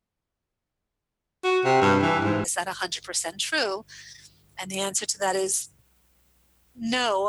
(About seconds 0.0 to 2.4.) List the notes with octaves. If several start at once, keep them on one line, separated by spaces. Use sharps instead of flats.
F#4
C3
G2
E3
G#2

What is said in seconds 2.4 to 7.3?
Is that 100% true? And the answer to that is no.